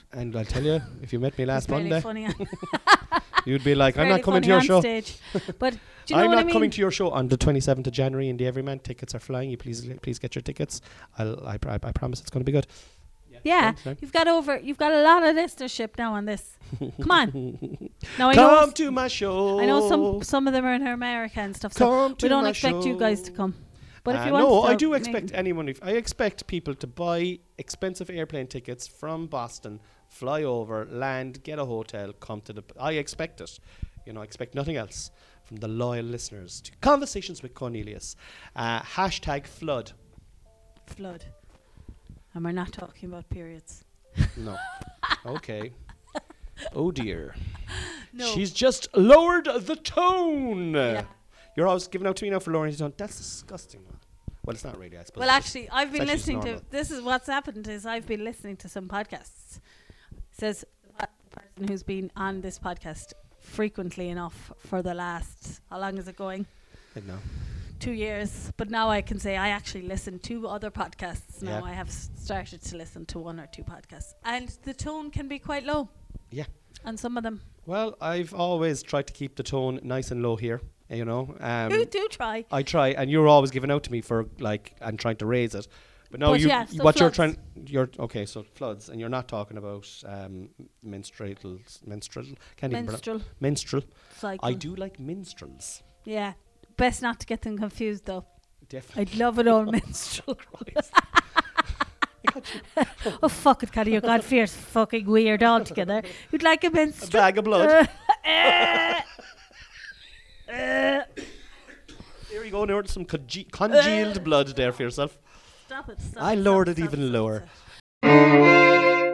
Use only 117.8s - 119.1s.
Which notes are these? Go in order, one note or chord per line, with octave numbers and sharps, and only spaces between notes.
D3 D#4
F4 C5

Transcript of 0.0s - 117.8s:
and I'll tell you, if you met me last Monday, funny you'd be like, "I'm not coming to your show. Stage. But do you know I'm what not I mean? coming to your show on the 27th of January in the Everyman. Tickets are flying. You please please get your tickets. I'll I, pr- I promise it's going to be good. yeah, you've got over. You've got a lot of listenership now on this. Come on. Now I know. Come to my show. I know some some of them are in America and stuff. So Come we don't expect you guys to come. But if Uh, you want no, I do expect anyone. If I expect people to buy expensive airplane tickets from Boston, fly over, land, get a hotel, come to the. I expect it. You know, I expect nothing else from the loyal listeners to conversations with Cornelius. Uh, hashtag flood. flood. And we're not talking about periods. No. okay. Oh dear. No. She's just lowered the tone. Yeah. You're always giving out to me now for lowering the tone. That's disgusting. Well, it's not really. I suppose. Well, actually, I've been listening to. This is what's happened is I've been listening to some podcasts. Says the person who's been on this podcast frequently enough for the last. How long is it going? I don't know. two years, but now I can say I actually listen to other podcasts. Now Yeah. I have started to listen to one or two podcasts, and the tone can be quite low. Yeah. on some of them. Well, I've always tried to keep the tone nice and low here. You know, um, do do try. I try, and you're always giving out to me for like and trying to raise it. But no, But you yeah, so what you're trying, you're okay. So floods, and you're not talking about um, menstruals, menstrual, can't even pronounce Menstrual menstrual. cycle. I do like minstrels. Yeah, best not to get them confused though. Definitely. I'd love it all menstrual. Oh fuck it, Caddy, you God fierce fucking weird altogether. You'd like a menstrual A bag of blood. Uh, uh, Here you go. Now some conge- congealed blood there for yourself. Stop it. Stop I it, lowered stop it stop even lower.